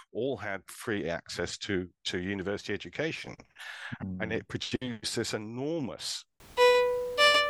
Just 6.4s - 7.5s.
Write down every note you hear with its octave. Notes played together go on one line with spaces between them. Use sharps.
B4
D5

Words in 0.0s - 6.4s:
all had free access to to university education, mm. and it produced this enormous